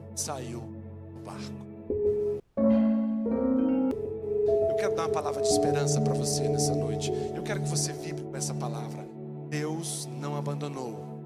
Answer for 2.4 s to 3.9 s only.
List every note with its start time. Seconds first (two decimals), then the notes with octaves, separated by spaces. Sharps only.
2.57 A3 C#4 C#5
3.26 A#4
3.31 A#3 C4 C5
3.59 D#4
3.69 C#4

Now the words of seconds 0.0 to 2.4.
saiu do barco.